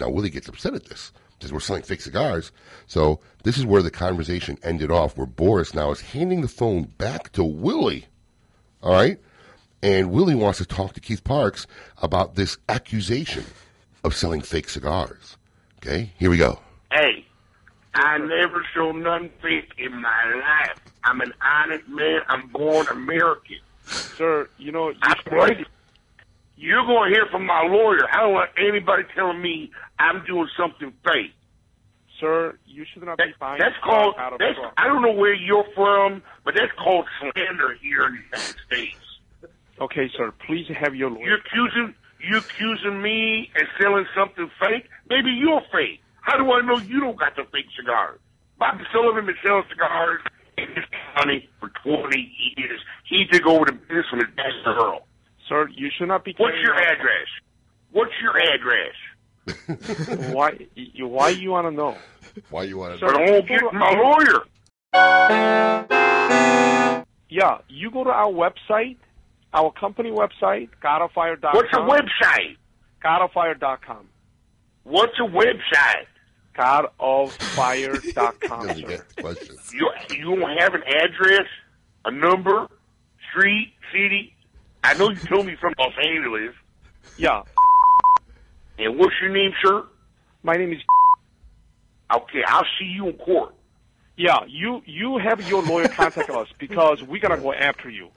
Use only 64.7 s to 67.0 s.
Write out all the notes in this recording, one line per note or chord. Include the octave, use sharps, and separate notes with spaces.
D#2 C#5 F#5
F3 G3 A3
F#2 C4 F4 G#4 C5
C3 E3 B3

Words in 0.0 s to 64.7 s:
Now Willie gets upset at this. Says we're selling fake cigars. So this is where the conversation ended off, where Boris now is handing the phone back to Willie. All right, and Willie wants to talk to Keith Parks about this accusation of selling fake cigars. Okay, here we go. Hey, I never show none fake in my life. I'm an honest man. I'm born American. Sir, you know, you That's right. You're going to hear from my lawyer. I don't want anybody telling me I'm doing something fake. Sir, you should not be buying That's called. out of That's. I don't know where you're from, but that's called slander here in the United States. Okay, sir, please have your lawyer. You're accusing You're accusing me and selling something fake. Maybe you're fake. How do I know you don't got the fake cigars? Bobby Sullivan been selling cigars in this county for 20 years. He took over the business from his dad Earl. Sir, you should not be. What's your out- address? What's your address? why? You, why you want to know? Why you want Sir, I won't get my lawyer.